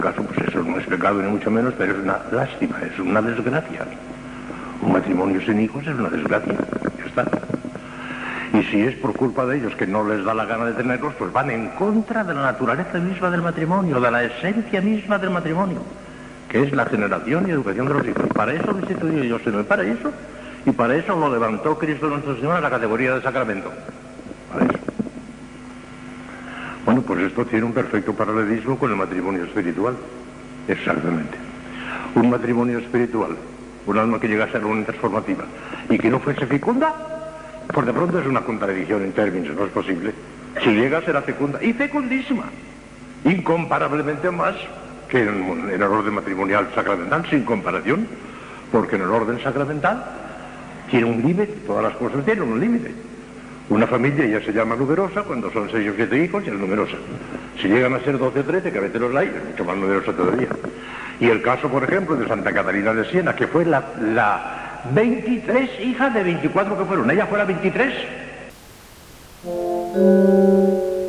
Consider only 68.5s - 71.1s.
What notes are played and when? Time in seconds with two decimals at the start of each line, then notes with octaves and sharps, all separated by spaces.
69.44 F3 A3
69.94 G3 F#4 G#4 C#5